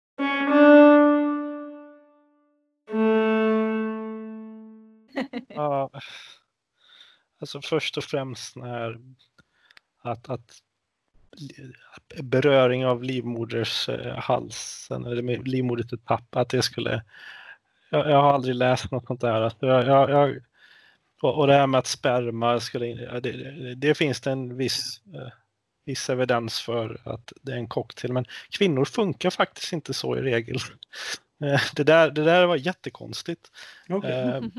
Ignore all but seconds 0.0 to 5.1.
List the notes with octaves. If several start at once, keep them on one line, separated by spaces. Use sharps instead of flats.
C#4
D4
A3